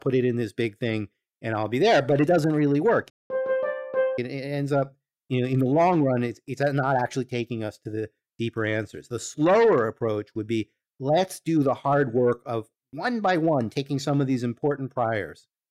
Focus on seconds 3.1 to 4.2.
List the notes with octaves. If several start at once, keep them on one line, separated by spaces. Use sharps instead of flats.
C5
C5
D5
C5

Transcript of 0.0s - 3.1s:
put it in this big thing, and I'll be there. But it doesn't really work.